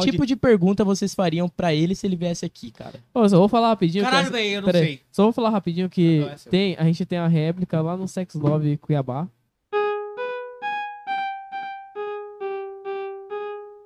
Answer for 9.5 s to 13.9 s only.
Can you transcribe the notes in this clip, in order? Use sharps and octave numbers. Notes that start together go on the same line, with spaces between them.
G#4
B4
G#5
G5
G5
G#4
G4
G4
G#4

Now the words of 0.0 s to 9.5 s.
Que tipo de pergunta vocês fariam pra ele se ele viesse aqui, cara? Ô, só vou falar rapidinho. que Caralho, essa- velho, eu não Pera aí, sei. Só vou falar rapidinho que Não, é seu. tem, a gente tem a réplica lá no Sex Love Cuiabá.